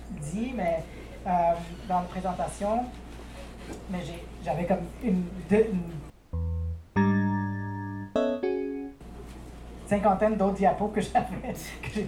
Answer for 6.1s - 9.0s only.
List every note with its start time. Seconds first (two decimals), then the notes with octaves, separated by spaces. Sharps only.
6.33 E2
6.96 G#2 G3 D4 A#5 G#6 A6
8.16 B3 C#4 A4 C#5 D#5 E5
8.43 C#4 F#4 G#4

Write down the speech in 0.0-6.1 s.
dit, mais dans la présentation, mais j'avais comme une,